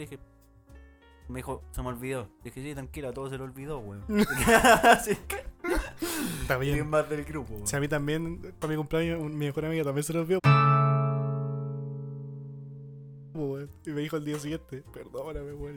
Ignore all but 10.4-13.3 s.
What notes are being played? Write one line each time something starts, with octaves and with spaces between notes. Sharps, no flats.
C#3 A3 A4 D6 E6